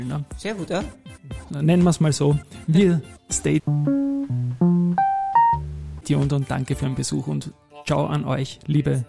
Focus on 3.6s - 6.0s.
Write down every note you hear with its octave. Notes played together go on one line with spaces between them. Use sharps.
D3
C#4
B2
F3
G5
A#5
D2